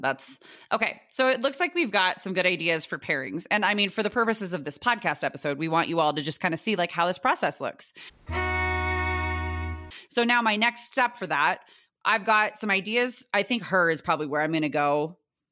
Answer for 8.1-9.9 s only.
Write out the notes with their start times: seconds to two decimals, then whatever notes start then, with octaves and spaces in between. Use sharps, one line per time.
8.29 E2 D#4 F#4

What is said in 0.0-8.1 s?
That's okay. So it looks like we've got some good ideas for pairings. And I mean, for the purposes of this podcast episode, we want you all to just kind of see like how this process looks.